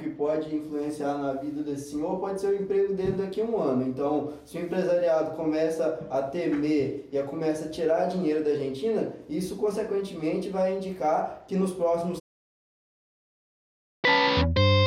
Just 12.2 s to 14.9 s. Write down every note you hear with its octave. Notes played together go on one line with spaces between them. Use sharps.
C#4 B4 A5 B6
E2
G2 C5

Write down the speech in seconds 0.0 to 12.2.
que pode influenciar na vida desse senhor pode ser o emprego dele daqui a um ano. Então, se o empresariado começa a temer e a começa a tirar dinheiro da Argentina, isso consequentemente vai indicar que nos próximos